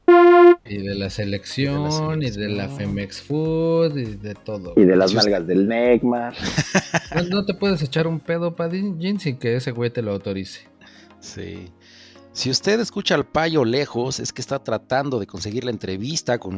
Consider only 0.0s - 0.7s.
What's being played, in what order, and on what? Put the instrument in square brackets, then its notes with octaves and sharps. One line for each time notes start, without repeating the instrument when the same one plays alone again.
[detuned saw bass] F4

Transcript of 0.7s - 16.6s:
y de la selección, y de la. Femex Food, y de todo. Y de las nalgas del Neymar. No, no te puedes echar un pedo, Padín, sin que ese güey te lo autorice. Sí. Si usted escucha al payo lejos, es que está tratando de conseguir la entrevista con